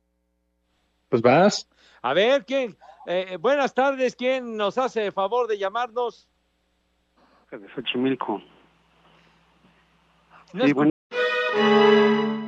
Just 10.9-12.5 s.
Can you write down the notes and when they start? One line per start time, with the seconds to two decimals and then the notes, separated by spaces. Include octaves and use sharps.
11.13 B4 D#5
11.54 D3 A3 G#4 B5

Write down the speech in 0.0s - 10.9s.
Pues vas. A ver, ¿quién? eh, buenas tardes, ¿quién nos hace el favor de llamarnos? De Xochimilco. No Sí, bueno.